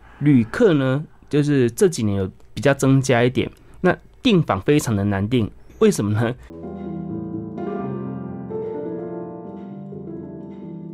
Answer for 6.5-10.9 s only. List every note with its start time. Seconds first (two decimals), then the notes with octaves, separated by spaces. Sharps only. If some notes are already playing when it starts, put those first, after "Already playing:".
Already playing: E2
6.63 G3 F4
6.86 E3
7.09 A2
7.34 A2
7.57 G3 F4
7.67 G4
7.76 C3 F4
8.04 F2
8.28 F2
8.50 A#2 A4
8.62 A#4
8.74 F3 D4
8.85 E4
8.98 F3 F4
9.21 A#2
9.45 G3
9.68 D3
9.92 F2 G4
10.07 E4
10.15 F2
10.23 D4
10.39 G3
10.62 E3